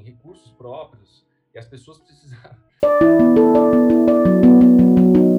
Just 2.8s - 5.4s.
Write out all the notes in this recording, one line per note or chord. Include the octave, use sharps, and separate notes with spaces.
D5
E4
B3
A4
D5
B3
E4
D5
F#3
B3
B3
F#3
F#3
D#4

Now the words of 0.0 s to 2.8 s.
recursos próprios e as pessoas precisaram,